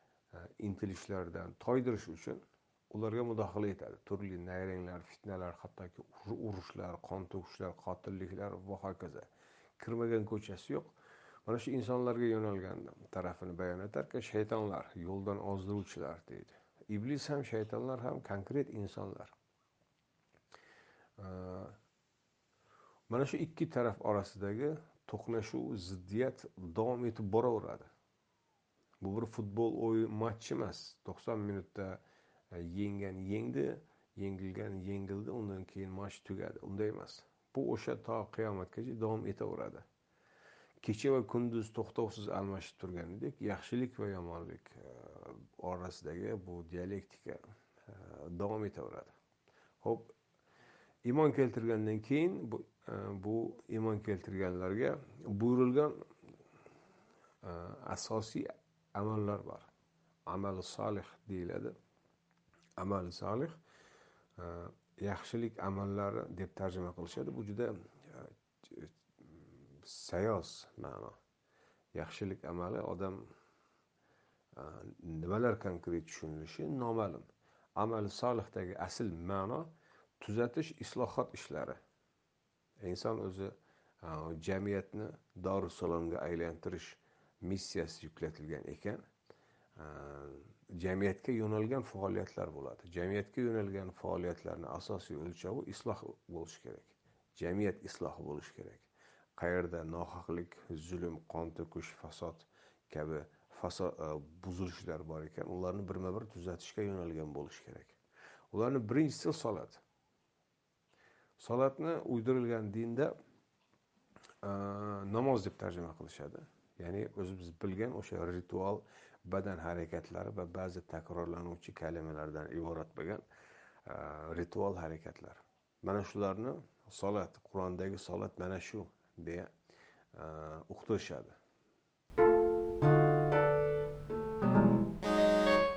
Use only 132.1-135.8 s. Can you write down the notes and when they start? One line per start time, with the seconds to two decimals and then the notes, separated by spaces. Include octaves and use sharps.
132.18 A3 F4 A4
132.82 D3 D#4 F4 F#4
133.32 A4 B4 D5
134.10 A3
134.42 B2 F#3 G3
134.54 E3 G#3
135.03 F#3 G#3 D#4
135.18 D#5
135.46 C#5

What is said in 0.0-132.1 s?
e, intilishlaridan toydirish uchun ularga mudaxala etadi. Turli nayranglar fitnalar hattoki urushlar qon to'kishlar qotilliklar va hokazo. Kirmagan ko'chasi yo'q. Mana shu insonlarga yo'nalgan tarafini bayon etarkan shaytonlar yo'ldan ozdiruvchilar deydi. Iblis ham shaytonlar ham konkret insonlar. Mana shu ikki taraf orasidagi to'qnashuv ziddiyat davom etib boraveradi. Bu bir futbol o'yin match emas. To'qson minutda yenggan yengdi yengilgan yengildi undan keyin match tugadi. Unday emas. Bu o'sha to qiyomatgacha davom etaveradi. Kecha va kunduz to'xtovsiz almashib turganidek yaxshilik va yomonlik e, orasidagi bu dialektika e, davom etaveradi. Ho'p iymon keltirgandan keyin bu, e, bu iymon keltirganlarga buyurilgan asosiy amallar bor. Amali solih deyiladi. Amali solih e, yaxshilik amallari deb tarjima qilishadi. Bu juda e, sayoz ma'no. Yaxshilik amali odam e, nimalar konkret tushunilishi noma'lum. Amali solihdagi asl ma'no tuzatish islohot ishlari. Inson o'zi jamiyatni dorusalomga aylantirish missiyasi yuklatilgan ekan. Э, jamiyatga yo'nalgan faoliyatlar bo'ladi. Jamiyatga yo'nalgan faoliyatlarni asosiy o'lchovi isloh bo'lishi kerak. Jamiyat islohi bo'lishi kerak. Qayerda nohaqlik zulm qon to'kish fasod kabi fasod e, buzilishlar bor ekan ularni birma bir tuzatishga yo'nalgan bo'lishi kerak. Ularni birinchisi solat. Solatni uydirilgan dinda e, namoz deb tarjima qilishadi. Ya'ni o'zimiz bilgan o'sha ritual badan harakatlari va ba'zi takrorlanuvchi kalimalardan iborat bo'lgan e, ritual harakatlar mana shularni solat qur'ondagi solat mana shu deya e, uqtirishadi.